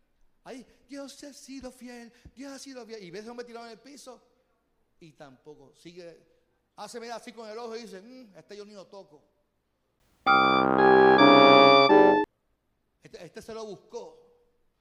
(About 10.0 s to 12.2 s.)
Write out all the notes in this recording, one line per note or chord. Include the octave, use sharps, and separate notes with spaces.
C2 G5 D6 D#6 F6
G4 G#5
C#3 D4 A#5 D6 G#6
G1 G3 D#4 G#4 A5